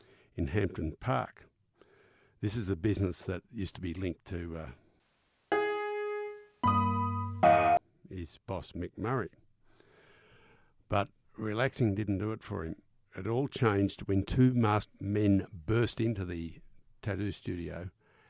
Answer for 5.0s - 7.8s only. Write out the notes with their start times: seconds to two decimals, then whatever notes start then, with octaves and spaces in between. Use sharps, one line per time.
5.52 G#4
6.64 G2 A#3 B5 D#6
7.43 E2 D#5 F5 F#5 D#7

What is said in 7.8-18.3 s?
his boss, Mick Murray. But relaxing didn't do it for him. It all changed when two masked men burst into the tattoo studio